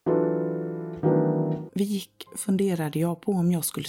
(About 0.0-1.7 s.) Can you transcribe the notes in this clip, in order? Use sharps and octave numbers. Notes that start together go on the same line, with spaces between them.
E3 F#3 D4 F4 A4 B4
D#3 E3 F#3 A3 B3 D4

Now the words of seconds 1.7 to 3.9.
vi gick funderade jag på om jag skulle